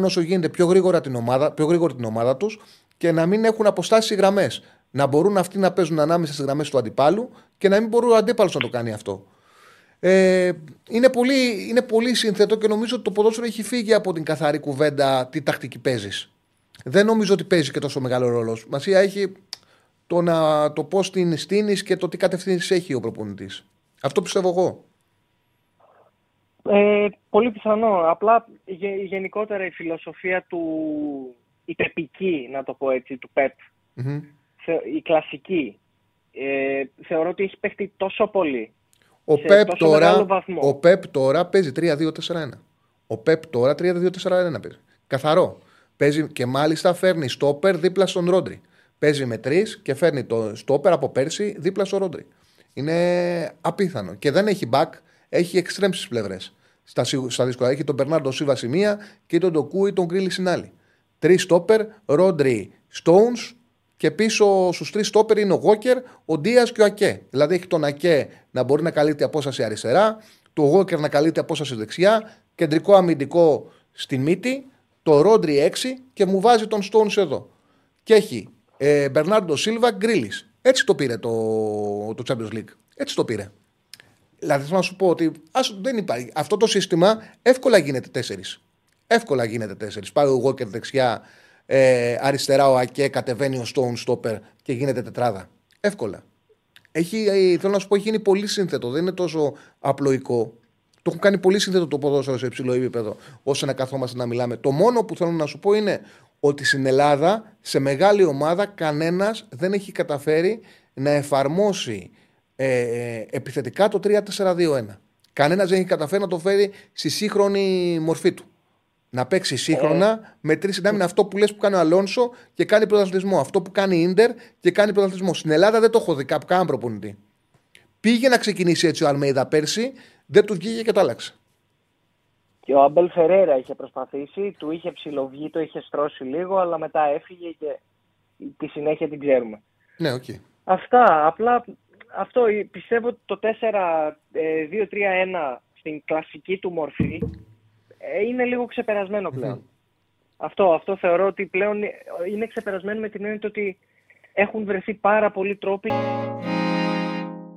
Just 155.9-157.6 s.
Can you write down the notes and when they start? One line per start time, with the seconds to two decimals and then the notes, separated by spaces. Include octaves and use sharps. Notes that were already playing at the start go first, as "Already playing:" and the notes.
Already playing: A#2 G#3 C#4
156.41 F3 G#3 C4 D#4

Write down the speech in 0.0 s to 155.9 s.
όσο γίνεται πιο γρήγορα την ομάδα, πιο γρήγορα την ομάδα τους και να μην έχουν αποστάσεις γραμμές. Να μπορούν αυτοί να παίζουν ανάμεσα στις γραμμές του αντιπάλου και να μην μπορεί ο αντίπαλος να το κάνει αυτό. Ε, είναι, πολύ, είναι πολύ σύνθετο και νομίζω ότι το ποδόσφαιρο έχει φύγει από την καθαρή κουβέντα τι τακτική παίζεις. Δεν νομίζω ότι παίζει και τόσο μεγάλο ρόλο. Σημασία έχει το, να, το πώς την στείνεις και το τι κατευθύνσεις έχει ο προπονητής. Αυτό πιστεύω εγώ. Ε, πολύ πιθανό. Απλά γενικότερα η φιλοσοφία του, η πεπική, να το πω έτσι, του ΠΕΠ, η κλασική, ε, θεωρώ ότι έχει παιχτεί τόσο πολύ ο Πεπ, τώρα, ο Πεπ τώρα παίζει 3-2-4-1. Ο Πεπ τώρα 3-2-4-1 παίζει. Καθαρό. Παίζει και μάλιστα φέρνει στόπερ δίπλα στον Ρόντρι. Παίζει με τρεις και φέρνει το στόπερ από πέρσι δίπλα στον Ρόντρι. Είναι απίθανο. Και δεν έχει back, έχει εξτρέμψεις στι πλευρές. Στα, στα δύσκολα. Έχει τον Μπερνάρντο Σίβα στη μία και τον Ντοκού ή τον Γκρίλι στην άλλη. Τρεις στόπερ, Ρόντρι, Στόουνς και πίσω στους τρεις στόπερ είναι ο Γόκερ, ο Ντίας και ο Ακέ. Δηλαδή έχει τον Ακέ να μπορεί να καλύπτει απόσταση αριστερά, το Γόκερ να καλύπτει απόσταση δεξιά, κεντρικό αμυντικό στη μύτη, το Ρόντρι 6 και μου βάζει τον Στόουν εδώ. Και έχει ε, Μπερνάρντο Σίλβα Γκρίλι. Έτσι το πήρε το, το Champions League. Έτσι το πήρε. Δηλαδή θέλω να σου πω ότι ας, δεν υπάρχει. Αυτό το σύστημα εύκολα γίνεται τέσσερις. Εύκολα γίνεται τέσσερις. Πάει ο Γόκερ δεξιά, ε, αριστερά ο Ακέ, κατεβαίνει ο Stone Stopper και γίνεται τετράδα. Εύκολα. Έχει, ε, θέλω να σου πω, έχει γίνει πολύ σύνθετο. Δεν είναι τόσο απλοϊκό. Το έχουν κάνει πολύ σύνθετο το ποδόσφαιρο σε υψηλό επίπεδο, ώστε να καθόμαστε να μιλάμε. Το μόνο που θέλω να σου πω είναι ότι στην Ελλάδα, σε μεγάλη ομάδα, κανένας δεν έχει καταφέρει να εφαρμόσει ε, ε επιθετικά το 3-4-2-1. Κανένας δεν έχει καταφέρει να το φέρει στη σύγχρονη μορφή του. Να παίξει σύγχρονα ε. με τρεις δυνάμεις. Αυτό που λες που κάνει ο Αλόνσο και κάνει πρωταθλητισμό. Αυτό που κάνει η ντερ και κάνει πρωταθλητισμό. Στην Ελλάδα δεν το έχω δει κάπου κανέναν προπονητή. Πήγε να ξεκινήσει έτσι ο Αλμέιδα πέρσι, δεν του βγήκε και το άλλαξε. Και ο Αμπέλ Φερέιρα είχε προσπαθήσει, του είχε ψιλοβγεί, το είχε στρώσει λίγο, αλλά μετά έφυγε και τη συνέχεια την ξέρουμε. Ναι, okay. Αυτά. Απλά αυτό πιστεύω ότι το 4-2-3-1 ε, στην κλασική του μορφή ε, είναι λίγο ξεπερασμένο Αυτό, αυτό θεωρώ ότι πλέον είναι ξεπερασμένο με την έννοια ότι έχουν βρεθεί πάρα πολλοί τρόποι